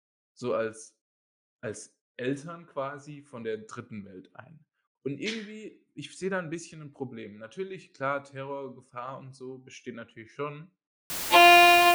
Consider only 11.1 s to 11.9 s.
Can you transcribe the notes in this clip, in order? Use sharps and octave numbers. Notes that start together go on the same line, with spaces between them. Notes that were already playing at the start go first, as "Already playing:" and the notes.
F4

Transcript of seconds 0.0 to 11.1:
so als als Eltern quasi von der Dritten Welt ein. Und irgendwie ich sehe da 'n bisschen 'n Problem. Natürlich, klar, Terror, Gefahr und so besteht natürlich schon.